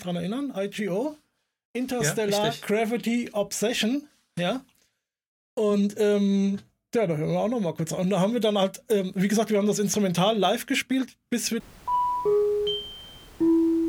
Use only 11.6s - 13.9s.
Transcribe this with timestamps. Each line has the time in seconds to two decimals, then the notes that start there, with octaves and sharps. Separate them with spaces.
11.88 B5
12.25 G#4
12.67 G7
13.40 E4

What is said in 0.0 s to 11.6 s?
dran erinnern? IGO? Interstellar ja, Gravity Obsession. Ja. Und ähm, ja, da hören wir auch noch mal kurz. Und da haben wir dann halt, ähm, wie gesagt, wir haben das Instrumental live gespielt, bis wir